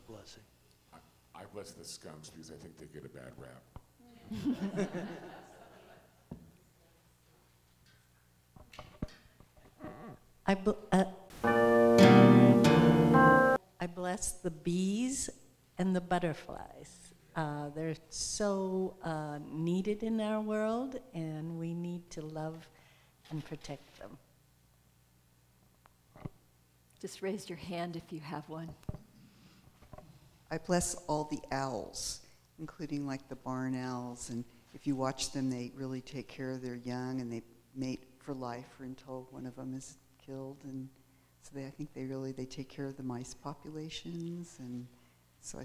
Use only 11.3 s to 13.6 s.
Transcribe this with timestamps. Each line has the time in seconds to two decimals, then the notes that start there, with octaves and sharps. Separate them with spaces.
11.44 A#2 D5
11.98 B2 D#3 G3
12.64 D#2 D3 E3
13.14 C4